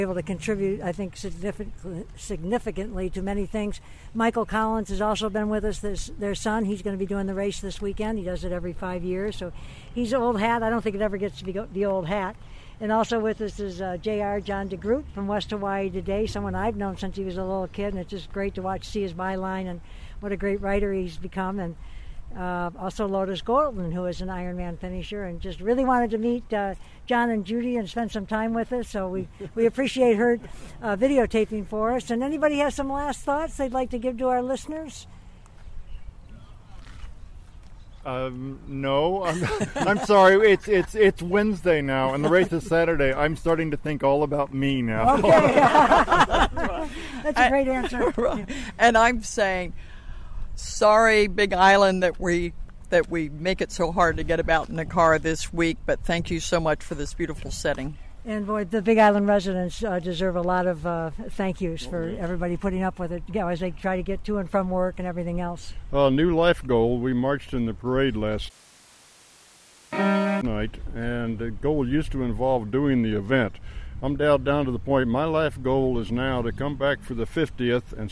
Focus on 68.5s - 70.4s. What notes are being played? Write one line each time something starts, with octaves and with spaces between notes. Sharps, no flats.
G3 D#4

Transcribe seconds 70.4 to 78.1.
night, and the goal used to involve doing the event. I'm down down to the point. My life goal is now to come back for the 50th and